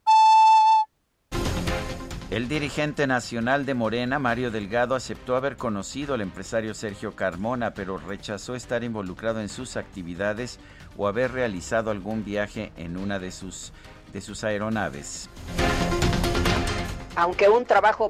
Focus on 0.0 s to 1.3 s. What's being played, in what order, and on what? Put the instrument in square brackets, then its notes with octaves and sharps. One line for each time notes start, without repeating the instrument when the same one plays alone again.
[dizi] A5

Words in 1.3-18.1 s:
El dirigente nacional de Morena, Mario Delgado, aceptó haber conocido al empresario Sergio Carmona, pero rechazó estar involucrado en sus actividades o haber realizado algún viaje en una de sus, de sus aeronaves. Aunque un trabajo